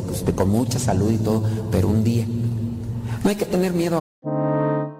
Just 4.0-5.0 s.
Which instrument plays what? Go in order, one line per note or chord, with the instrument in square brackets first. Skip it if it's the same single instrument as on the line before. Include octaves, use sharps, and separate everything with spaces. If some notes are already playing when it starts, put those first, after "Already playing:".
[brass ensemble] D3 A3 C4 D#4